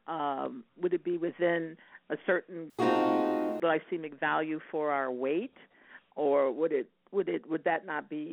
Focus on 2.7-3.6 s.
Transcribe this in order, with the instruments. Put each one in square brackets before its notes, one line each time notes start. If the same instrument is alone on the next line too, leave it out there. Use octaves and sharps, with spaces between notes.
[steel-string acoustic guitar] A3 C4 D#4 F4 F#4 G#4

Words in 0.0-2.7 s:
Um, would it be within a certain